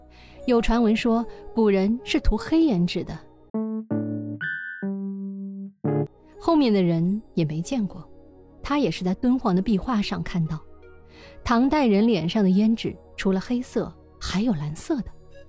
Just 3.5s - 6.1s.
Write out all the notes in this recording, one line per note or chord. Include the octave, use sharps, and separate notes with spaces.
A3
A2 D4
F#6 G6 A6
G3
A2 D3 F4 G#4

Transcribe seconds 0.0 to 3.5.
有传闻说古人是涂黑胭脂的，